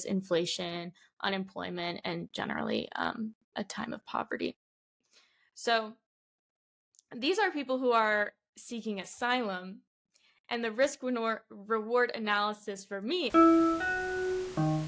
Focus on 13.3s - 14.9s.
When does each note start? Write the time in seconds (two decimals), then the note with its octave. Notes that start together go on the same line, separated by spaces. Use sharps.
13.34 E4
13.80 F#4
14.57 D#3